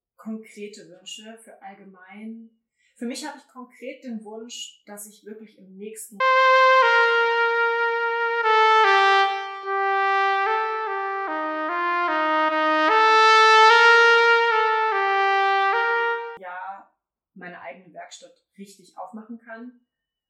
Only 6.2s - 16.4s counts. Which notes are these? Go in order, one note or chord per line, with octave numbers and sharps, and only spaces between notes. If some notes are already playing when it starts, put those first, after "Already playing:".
Already playing: C5
A#4
A4
G4
G4
A4
G4
D#4
F4
D#4
D#4
A4
A#4
A4
G4
A#4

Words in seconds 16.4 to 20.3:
Jahr meine eigene Werkstatt richtig aufmachen kann.